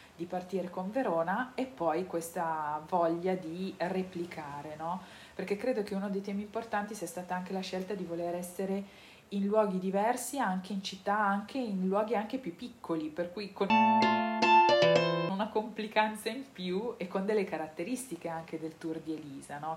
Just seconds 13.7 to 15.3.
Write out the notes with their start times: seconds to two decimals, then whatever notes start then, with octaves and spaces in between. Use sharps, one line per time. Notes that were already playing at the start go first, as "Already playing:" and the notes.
Already playing: A#2 A3 A5
14.02 F4
14.42 F4 A5
14.69 D5
14.82 E3
14.96 C5